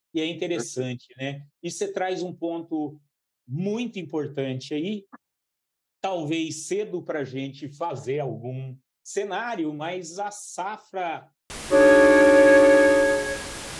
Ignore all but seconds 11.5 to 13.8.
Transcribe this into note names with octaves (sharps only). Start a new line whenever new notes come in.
D4 D#4 F#4 G#4 C#5